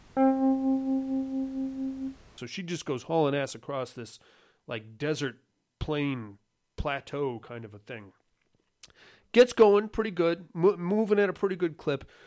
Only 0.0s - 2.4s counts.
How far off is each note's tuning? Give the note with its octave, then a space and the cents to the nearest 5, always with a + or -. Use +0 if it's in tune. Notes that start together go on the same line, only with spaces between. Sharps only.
C4 +30